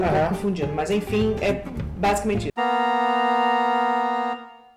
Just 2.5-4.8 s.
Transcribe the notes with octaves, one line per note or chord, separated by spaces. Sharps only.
A#3 B3 A#5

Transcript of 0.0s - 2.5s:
eu estou confundindo. Mas enfim, é basicamente